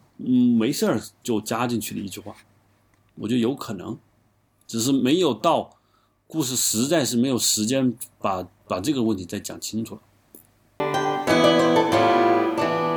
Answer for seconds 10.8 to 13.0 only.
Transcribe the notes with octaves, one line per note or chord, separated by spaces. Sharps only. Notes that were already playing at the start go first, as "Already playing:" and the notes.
Already playing: D3 G3 D4
G5
E3 B3 E4 E5
D5
C5
A4
A2 G3 B3 E4 F4
E3 B3 D4